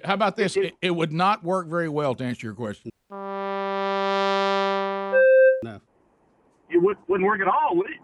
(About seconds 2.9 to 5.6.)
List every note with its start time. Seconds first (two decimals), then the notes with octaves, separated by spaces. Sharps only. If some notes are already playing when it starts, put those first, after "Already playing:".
3.13 G3
5.12 C5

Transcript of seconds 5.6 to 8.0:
No. It would, wouldn't work at all, would it?